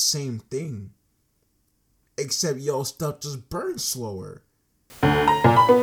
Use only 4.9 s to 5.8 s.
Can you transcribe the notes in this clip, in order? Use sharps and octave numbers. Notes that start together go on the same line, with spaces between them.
D2
A#5
A#2
B5
B3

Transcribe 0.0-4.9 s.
same thing. Except y'all stuff just burns slower.